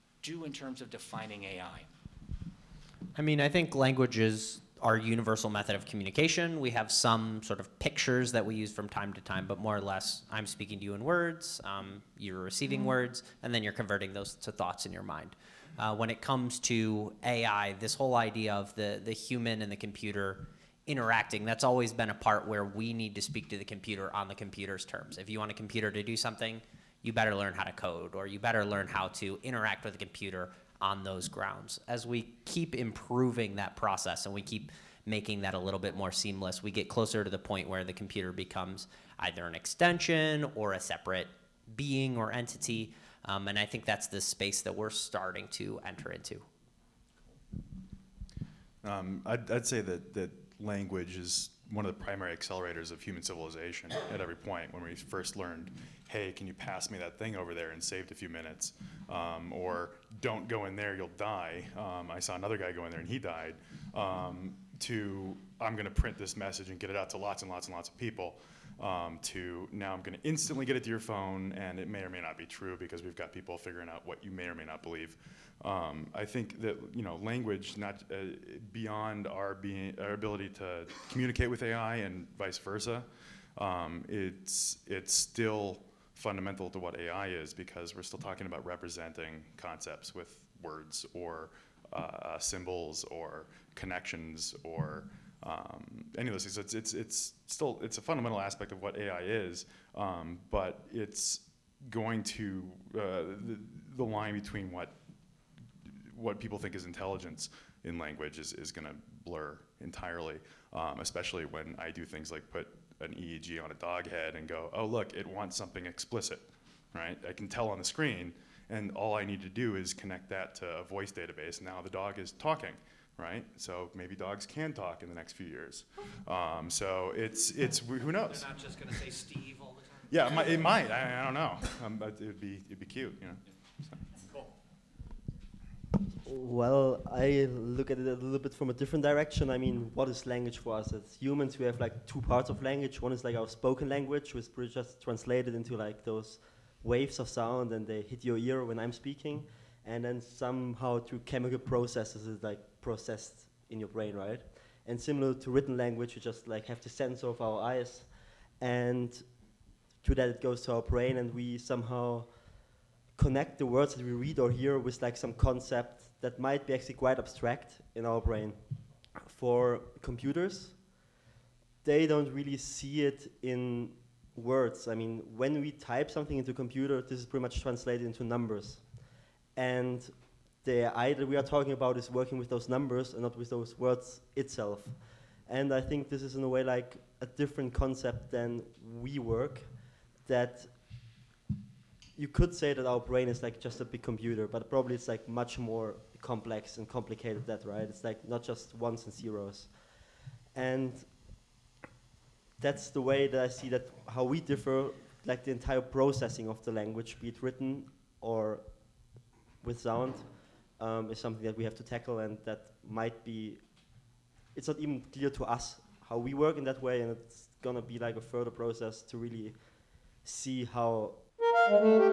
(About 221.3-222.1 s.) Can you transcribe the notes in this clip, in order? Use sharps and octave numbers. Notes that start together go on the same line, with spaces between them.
A#4
F5
G#3
A3
G4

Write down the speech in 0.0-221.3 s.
do in terms of defining AI? I mean, I think language is our universal method of communication. We have some sort of pictures that we use from time to time, but more or less, I'm speaking to you in words, um, you're receiving words, and then you're converting those to thoughts in your mind. Uh, when it comes to AI, this whole idea of the, the human and the computer interacting, that's always been a part where we need to speak to the computer on the computer's terms. If you want a computer to do something, you better learn how to code, or you better learn how to interact with the computer on those grounds. As we keep improving that process and we keep making that a little bit more seamless, we get closer to the point where the computer becomes either an extension or a separate being or entity. Um, and I think that's the space that we're starting to enter into. Um, I'd, I'd say that, that language is one of the primary accelerators of human civilization at every point. When we first learned, hey, can you pass me that thing over there and saved a few minutes? Um, or don't go in there, you'll die. Um, I saw another guy go in there and he died. Um, to I'm going to print this message and get it out to lots and lots and lots of people. Um, to now I'm going to instantly get it to your phone, and it may or may not be true because we've got people figuring out what you may or may not believe. Um, I think that you know language, not uh, beyond our being our ability to communicate with AI and vice versa. Um, it's it's still fundamental to what AI is because we're still talking about representing concepts with words or uh, symbols or connections or um, any of those things. So it's, it's, it's still it's a fundamental aspect of what AI is, um, but it's going to uh, the, the line between what what people think is intelligence in language is, is going to blur entirely, um, especially when I do things like put an EEG on a dog head and go, oh, look, it wants something explicit, right? I can tell on the screen, and all I need to do is connect that to a voice database. Now the dog is talking, right? So maybe dogs can talk in the next few years. Um, so it's, it's who knows? They're not just gonna say Steve all the time? Yeah, it might. It might. I, I don't know. Um, but it'd be it'd be cute, you know. Cool. Well, I look at it a little bit from a different direction. I mean, what is language for us? As humans, we have like two parts of language. One is like our spoken language, which is just translated into like those waves of sound and they hit your ear when I'm speaking. And then somehow through chemical processes, it's like processed in your brain, right? And similar to written language, we just like have the sensor of our eyes. And through that, it goes to our brain and we somehow connect the words that we read or hear with like some concept that might be actually quite abstract in our brain. For computers, they don't really see it in words. I mean, when we type something into a computer, this is pretty much translated into numbers. And the that we are talking about is working with those numbers and not with those words itself. And I think this is in a way like a different concept than we work, that you could say that our brain is like just a big computer, but probably it's like much more complex and complicated that, right? It's like not just ones and zeros. And that's the way that I see that how we differ, like the entire processing of the language, be it written or with sound, um, is something that we have to tackle and that might be, it's not even clear to us how we work in that way and it's gonna be like a further process to really see how